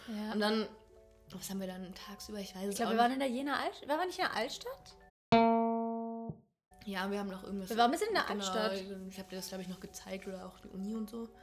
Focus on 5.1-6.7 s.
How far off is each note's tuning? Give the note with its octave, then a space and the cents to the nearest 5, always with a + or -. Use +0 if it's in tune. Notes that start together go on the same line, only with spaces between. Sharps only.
A#3 -35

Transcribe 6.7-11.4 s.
Ja, wir haben noch irgendwas. Wir waren ein bisschen in der Genau, Altstadt. Ich habe dir das, glaube ich, noch gezeigt oder auch die Uni und so.